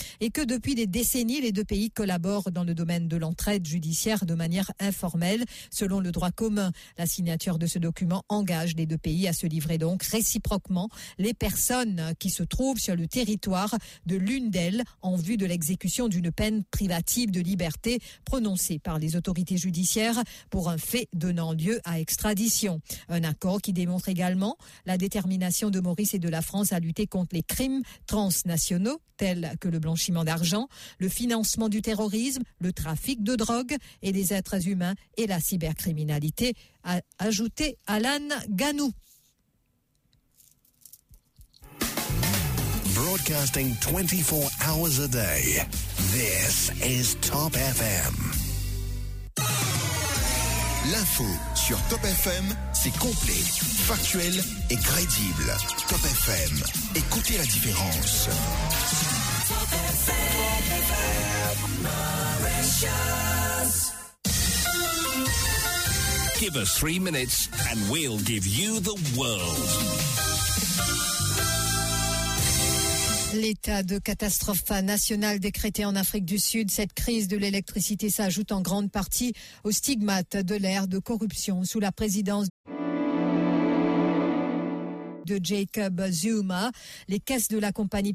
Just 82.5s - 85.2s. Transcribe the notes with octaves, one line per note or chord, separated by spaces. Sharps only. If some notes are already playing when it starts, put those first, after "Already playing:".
F3 B3 C#4 D4 E4 A4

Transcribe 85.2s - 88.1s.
de Jacob Zuma. Les caisses de la compagnie